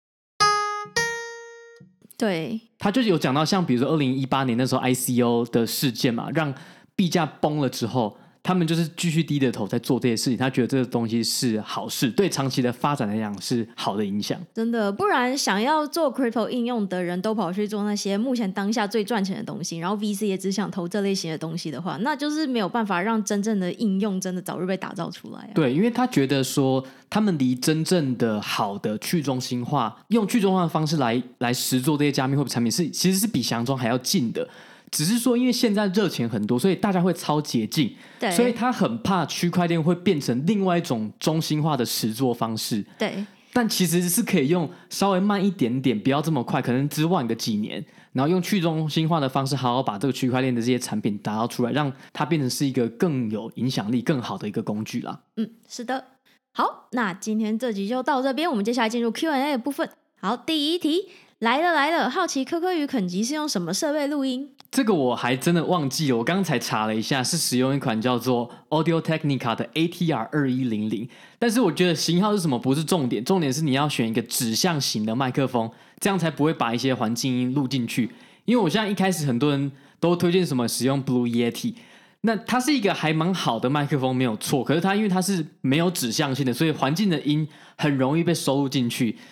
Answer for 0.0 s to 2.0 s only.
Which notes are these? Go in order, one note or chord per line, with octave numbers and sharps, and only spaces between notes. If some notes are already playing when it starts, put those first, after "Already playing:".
G#4
A#4